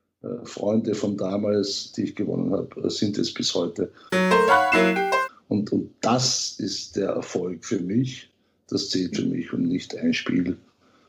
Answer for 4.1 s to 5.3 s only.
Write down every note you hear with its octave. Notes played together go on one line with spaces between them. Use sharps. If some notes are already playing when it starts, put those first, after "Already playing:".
F#3
A3 A#4 C5
C#5 F5 F#5 B5 F#6
F#3 A#3 E4 C7 E7
G4
C5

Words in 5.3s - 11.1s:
Und, und das ist der Erfolg für mich. Das zählt für mich und nicht ein Spiel,